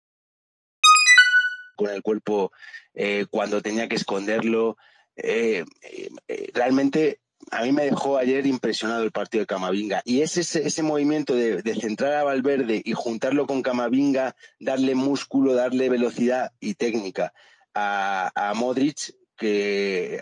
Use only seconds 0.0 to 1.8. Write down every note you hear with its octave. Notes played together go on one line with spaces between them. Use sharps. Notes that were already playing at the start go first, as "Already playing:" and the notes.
D#6
D#7
B6
F#6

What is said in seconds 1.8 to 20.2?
con el cuerpo eh, cuando tenía que esconderlo. Eh, realmente a mí me dejó ayer impresionado el partido de Camavinga. Y es ese, ese movimiento de, de centrar a Valverde y juntarlo con Camavinga, darle músculo, darle velocidad y técnica a, a Modric, que,